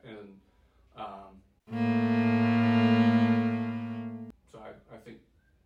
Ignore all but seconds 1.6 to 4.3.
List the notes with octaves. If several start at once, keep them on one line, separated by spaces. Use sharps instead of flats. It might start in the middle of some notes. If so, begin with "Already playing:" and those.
A2 A3 A#3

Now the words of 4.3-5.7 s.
so I, I think